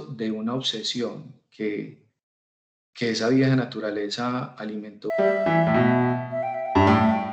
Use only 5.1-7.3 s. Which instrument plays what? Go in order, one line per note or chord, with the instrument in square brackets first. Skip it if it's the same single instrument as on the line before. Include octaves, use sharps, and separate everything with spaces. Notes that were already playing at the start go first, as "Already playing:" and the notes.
Already playing: [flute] E5
[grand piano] G3
E3
A2
B2
[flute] E5
G5
E5
G5
[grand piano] G2 [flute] E5
[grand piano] A2 [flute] G5
[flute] E5
G5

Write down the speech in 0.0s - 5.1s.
de una obsesión que, que esa vieja naturaleza alimentó